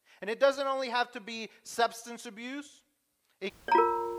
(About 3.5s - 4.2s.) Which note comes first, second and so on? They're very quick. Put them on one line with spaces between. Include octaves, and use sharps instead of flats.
C#5 A#5 F4 A#4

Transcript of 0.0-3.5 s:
And it doesn't only have to be substance abuse, it